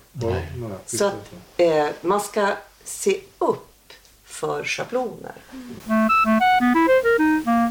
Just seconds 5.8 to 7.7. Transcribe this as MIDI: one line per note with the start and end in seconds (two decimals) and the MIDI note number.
5.88 6.07 57
6.09 6.25 88
6.25 6.36 57
6.40 6.59 78
6.60 6.72 59
6.74 6.85 64
6.87 6.98 72
7.03 7.16 70
7.18 7.37 63
7.46 7.65 58